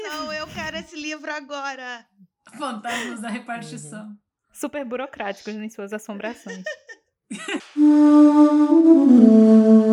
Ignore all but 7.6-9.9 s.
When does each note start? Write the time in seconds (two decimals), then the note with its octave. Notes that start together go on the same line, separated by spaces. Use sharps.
7.77 D4
8.71 E4
8.83 E4
8.95 C#4
9.06 B3
9.18 A3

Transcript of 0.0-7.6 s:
repartição, Eu quero esse livro agora. Fantasmas da repartição. Super burocráticos em suas assombrações.